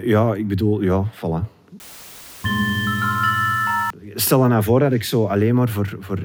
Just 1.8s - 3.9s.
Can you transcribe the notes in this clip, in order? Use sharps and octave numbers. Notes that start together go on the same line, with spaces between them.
G2 A#2 G#3 C6 A6 G7
E6
C6 E6 F6
E6 A6 F#7
A#5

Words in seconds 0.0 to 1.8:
ja, ik bedoel, ja, voilà.